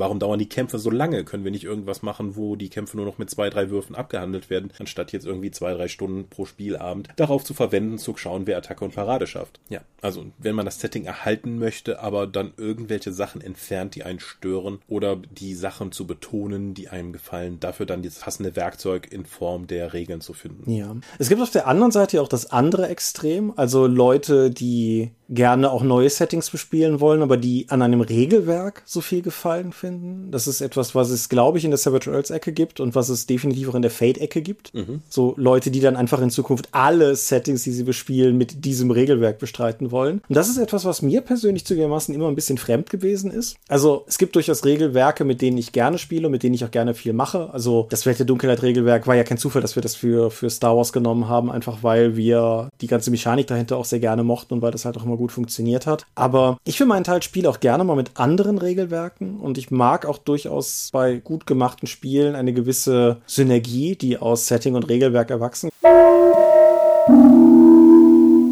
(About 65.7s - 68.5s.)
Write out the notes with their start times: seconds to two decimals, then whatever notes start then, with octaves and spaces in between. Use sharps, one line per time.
65.84 F4 D5 E5 A#5
66.35 D#5
67.08 B3 C#4 D4
67.31 E4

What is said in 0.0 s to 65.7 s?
Warum dauern die Kämpfe so lange? Können wir nicht irgendwas machen, wo die Kämpfe nur noch mit zwei, drei Würfen abgehandelt werden, anstatt jetzt irgendwie zwei, drei Stunden pro Spielabend darauf zu verwenden, zu schauen, wer Attacke und Parade schafft. Ja, also wenn man das Setting erhalten möchte, aber dann irgendwelche Sachen entfernt, die einen stören oder die Sachen zu betonen, die einem gefallen, dafür dann das passende Werkzeug in Form der Regeln zu finden. Ja. Es gibt auf der anderen Seite auch das andere Extrem, also Leute, die gerne auch neue Settings bespielen wollen, aber die an einem Regelwerk so viel Gefallen finden. Das ist etwas, was es, glaube ich, in der Savage Worlds Ecke gibt und was es definitiv auch in der Fate Ecke gibt. Mhm. So Leute, die dann einfach in Zukunft alle Settings, die sie bespielen, mit diesem Regelwerk bestreiten wollen. Und das ist etwas, was mir persönlich zugegebenermaßen immer ein bisschen fremd gewesen ist. Also es gibt durchaus Regelwerke, mit denen ich gerne spiele, mit denen ich auch gerne viel mache. Also das Welt der Dunkelheit Regelwerk war ja kein Zufall, dass wir das für, für Star Wars genommen haben, einfach weil wir die ganze Mechanik dahinter auch sehr gerne mochten und weil das halt auch immer gut funktioniert hat. Aber ich für meinen Teil spiele auch gerne mal mit anderen Regelwerken und ich mag auch durchaus bei gut gemachten Spielen eine gewisse Synergie, die aus Setting und Regelwerk erwachsen